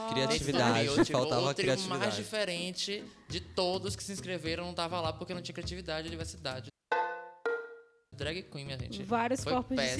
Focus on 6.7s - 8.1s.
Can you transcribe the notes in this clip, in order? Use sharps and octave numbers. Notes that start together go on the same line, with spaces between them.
F3 B4 A5
A#4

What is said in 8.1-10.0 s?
Drag Queen, minha gente. Vários Foi corpos péssimo.